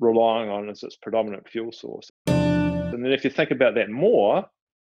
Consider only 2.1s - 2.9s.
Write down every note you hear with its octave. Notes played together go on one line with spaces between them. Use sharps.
E2 C3 F3 D4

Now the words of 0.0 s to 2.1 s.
relying on as its predominant fuel source.